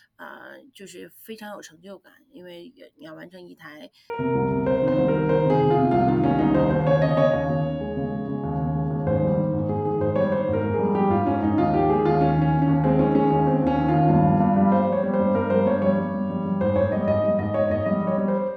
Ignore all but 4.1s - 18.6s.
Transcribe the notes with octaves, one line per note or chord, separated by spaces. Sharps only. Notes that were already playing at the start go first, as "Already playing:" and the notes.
Already playing: A#4
C3
C2
C3
C3 C5
D#3
C5
C2
A#4
D#3
D#3 C5
C3
G#4
C3
F4
C3
C2 F4
D#3 F4
C2 C#4
C2 D#4
D#2 C5
D#2 C5
C#3 C#5
C#3 D#5
C#3 C#5
D#2
D#2
D#2
G#3
C#3
G#3
C#3
D#2
C#3
G#3
D#2
G#2 C5
G3
D#3
G#2
G#2 G#4
D#3 G#4
G#2 C5
G3 C#5
D#3 C5
G#2
A#4
G#2
G3 G#4
G3 G4
G#2 F4
G#2 C#4
G#2 D#4
D#2 F4
D#3 G4
G#3 G#4
D#2 F4
D#2 C#4
D#3
C#4
D#3
C#4
D#2
G#3 C4
D#3 C#4
G#3 C#4
D#2 C#4
D#2 C4
D#2 C#4
D#3
F4
D#2
G2
G3
G2
G3
G3 C5
G3 C#5
G3
C5
G2
G2 A#4
G3 C5
G2 C#5
G3 C#5
G3
G2
G3
G3
G#2 C5
G#2 C#5
G3 D#5
G#2 D#5
G3
G#2 D#5
G#2 C#5
G#2 D#5
G3 D#5
G3 C#5
G3
C5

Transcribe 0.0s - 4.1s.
呃，就是非常有成就感，因为你要完成一台